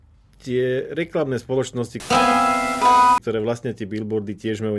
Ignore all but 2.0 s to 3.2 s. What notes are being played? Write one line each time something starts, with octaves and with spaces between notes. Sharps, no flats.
B3 C4 E5 F5 G#5
B4 F#5 D#6